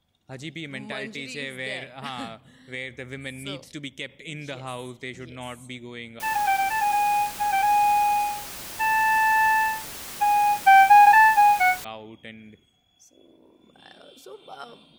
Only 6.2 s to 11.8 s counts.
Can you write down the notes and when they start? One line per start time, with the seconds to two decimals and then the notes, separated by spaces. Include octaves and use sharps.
6.23 A5
6.35 G#5
6.47 G5
6.58 G5
6.70 A5
6.81 G#5
6.93 G#5
7.40 G#5
7.52 G5
7.63 G#5
8.80 A5
10.21 G#5
10.67 G5
10.90 G#5
11.07 G#5
11.13 A5
11.37 G#5
11.60 F#5